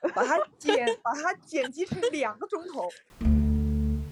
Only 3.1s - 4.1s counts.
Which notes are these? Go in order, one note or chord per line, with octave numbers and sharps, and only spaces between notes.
D2 A3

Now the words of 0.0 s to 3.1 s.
把它 剪把它剪辑成两个钟头。